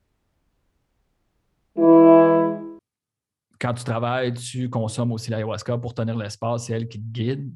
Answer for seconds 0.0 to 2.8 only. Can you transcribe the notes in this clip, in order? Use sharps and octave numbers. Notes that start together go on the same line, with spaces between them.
E3 G#3 E4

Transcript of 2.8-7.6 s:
quand tu travailles, tu consommes aussi l'ayahuasca pour tenir l'espace, c'est elle qui te guide.